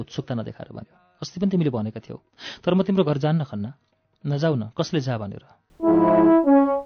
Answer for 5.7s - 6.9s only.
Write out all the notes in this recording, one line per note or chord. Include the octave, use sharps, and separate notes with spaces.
G#2 F3 G#3 E4
C#4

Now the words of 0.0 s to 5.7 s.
उत्सुकता नदेखाएर भन्यो अस्ति पनि तिमीले भनेका थियौ। तर म तिम्रो घर जान्न खन्ना। नजाऊ न कसले जा भनेर।